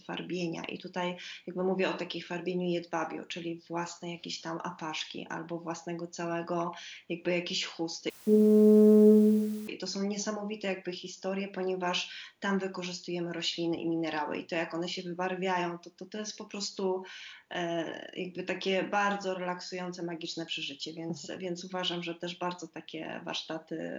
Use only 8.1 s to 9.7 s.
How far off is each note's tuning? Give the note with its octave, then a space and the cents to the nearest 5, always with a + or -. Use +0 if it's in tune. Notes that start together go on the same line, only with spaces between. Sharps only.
G#3 +45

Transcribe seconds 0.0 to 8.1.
farbienia. I tutaj jakby mówię o takiej farbieniu jedwabiu, czyli własne jakieś tam apaszki albo własnego całego jakby jakieś chusty.